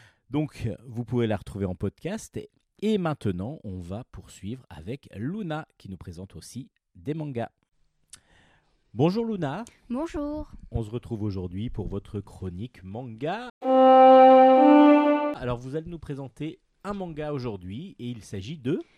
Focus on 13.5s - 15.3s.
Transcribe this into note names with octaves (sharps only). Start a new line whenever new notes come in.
C4
D4